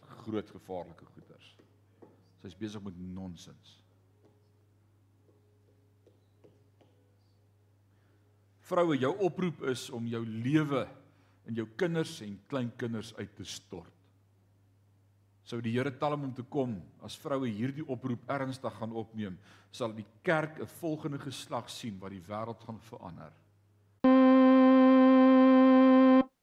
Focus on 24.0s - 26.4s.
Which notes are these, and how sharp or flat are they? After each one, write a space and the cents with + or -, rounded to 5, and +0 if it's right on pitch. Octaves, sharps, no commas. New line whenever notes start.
C4 -5